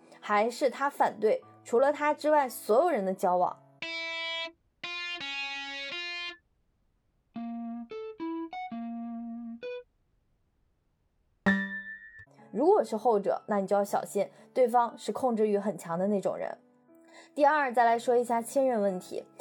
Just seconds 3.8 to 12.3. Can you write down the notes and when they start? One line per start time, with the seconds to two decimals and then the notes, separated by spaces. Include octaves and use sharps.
3.83 E4
4.84 F4
5.21 C#4
5.92 F4
7.36 A#3
7.91 A4
8.20 E4
8.53 F#5
8.72 A#3
9.63 B4
11.46 G3 A6 A#6